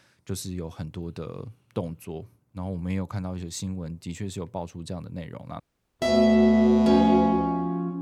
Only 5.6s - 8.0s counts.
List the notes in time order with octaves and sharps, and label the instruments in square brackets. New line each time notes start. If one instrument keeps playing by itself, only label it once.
[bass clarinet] D2 [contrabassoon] B2 [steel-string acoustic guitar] E5
[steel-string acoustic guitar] F3 C#4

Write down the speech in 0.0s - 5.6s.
就是有很多的动作。然后我们也有看到一些新闻，的确是有爆出这样的内容啦。